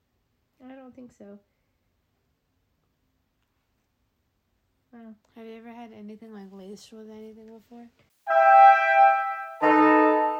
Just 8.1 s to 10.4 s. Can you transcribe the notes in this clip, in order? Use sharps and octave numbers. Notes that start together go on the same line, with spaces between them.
E5 G5
D#4 A4 B4 A5